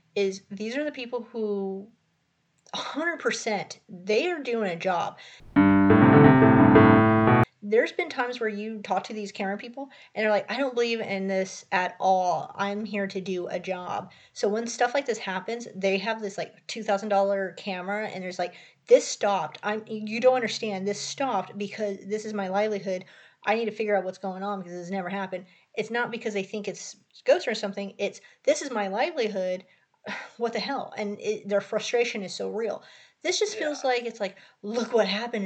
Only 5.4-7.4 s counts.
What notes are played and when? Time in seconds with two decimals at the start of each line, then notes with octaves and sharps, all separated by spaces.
5.56 G2
5.90 A2
6.02 C3
6.13 D3
6.24 C3
6.42 A2
6.58 G2
6.75 A2
7.27 B2